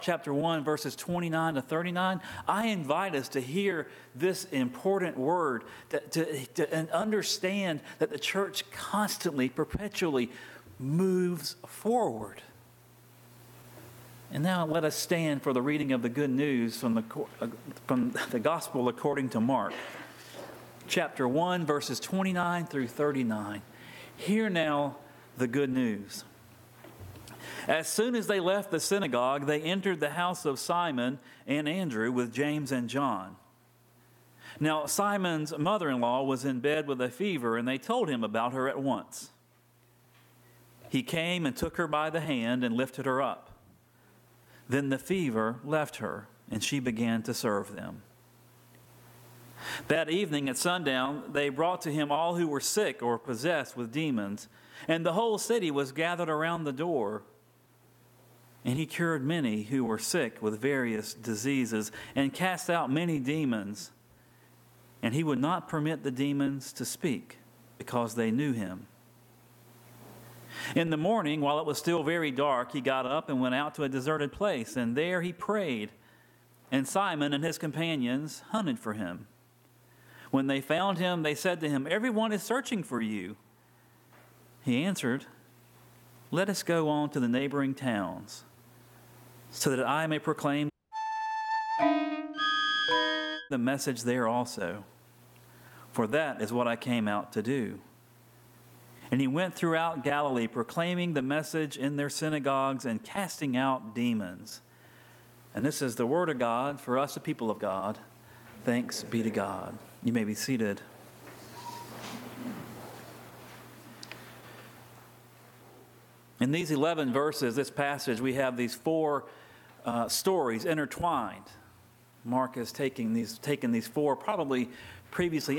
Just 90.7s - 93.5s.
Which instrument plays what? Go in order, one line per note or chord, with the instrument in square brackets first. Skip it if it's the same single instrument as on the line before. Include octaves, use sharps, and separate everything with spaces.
[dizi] A5
[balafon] D4 E5 F5 [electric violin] D#4
[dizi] D#6 [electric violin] G6 G#6
[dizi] D#4 [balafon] B4 B5